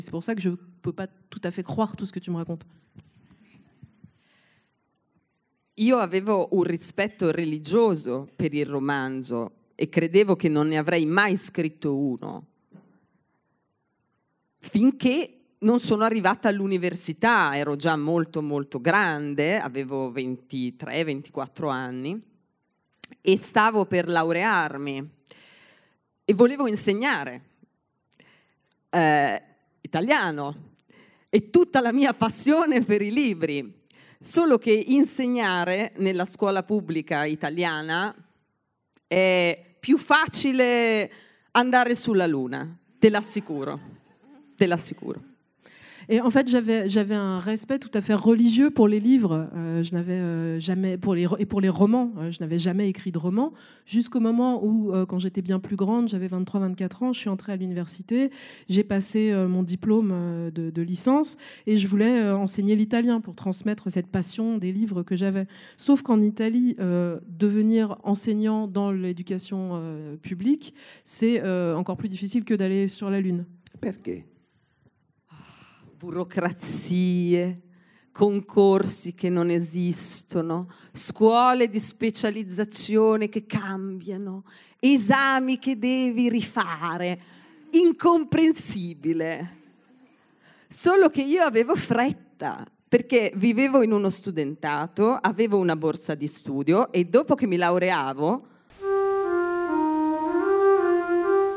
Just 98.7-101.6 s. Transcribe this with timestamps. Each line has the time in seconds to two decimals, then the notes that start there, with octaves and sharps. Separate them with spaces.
98.78 G4
99.23 F4
99.68 D#4
100.12 D#4
100.28 F4
100.42 G4
100.58 G4
100.79 F4
101.02 F4
101.24 G4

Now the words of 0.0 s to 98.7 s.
c'est pour ça que je peux pas tout à fait croire tout ce que tu me racontes. Io avevo un rispetto religioso per il romanzo e credevo che non ne avrei mai scritto uno, finché non sono arrivata all'università, ero già molto molto grande, avevo 23-24 anni e stavo per laurearmi e volevo insegnare eh, italiano e tutta la mia passione per i libri. Solo che insegnare nella scuola pubblica italiana è più facile andare sulla luna, te l'assicuro, te l'assicuro. Et en fait, j'avais, un respect tout à fait religieux pour les livres. Euh, je n'avais euh, jamais pour les et pour les romans. Euh, je n'avais jamais écrit de roman jusqu'au moment où, quand j'étais bien plus grande, j'avais 23-24 ans, je suis entrée à l'université, j'ai passé mon diplôme de, licence et je voulais enseigner l'italien pour transmettre cette passion des livres que j'avais. Sauf qu'en Italie, devenir enseignant dans l'éducation publique, c'est encore plus difficile que d'aller sur la lune. Perché? Burocrazie, concorsi che non esistono, scuole di specializzazione che cambiano, esami che devi rifare. Incomprensibile. Solo che io avevo fretta perché vivevo in uno studentato, avevo una borsa di studio e dopo che mi laureavo